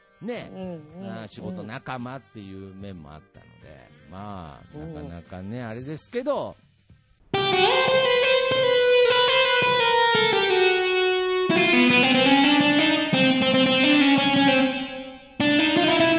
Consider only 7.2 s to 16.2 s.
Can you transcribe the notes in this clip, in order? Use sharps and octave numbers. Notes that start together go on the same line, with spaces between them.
G4
F#4
C5
C5
B4
C5
C5
B4
A#4
B4
C5
B4
B4
A#4
A4
G4
F#4
E4
F4
B3
B3
C4
C4
C#4
D4
D4
D#4
C4
C4
C4
C4
D4
C#4
C#4
C#4
C4
D4
D#4
F4
D#4
E4
E4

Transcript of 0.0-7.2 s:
う、ね、うんうん仕事仲間っていう面もあったので、まあ、なかなかね、あれですけど、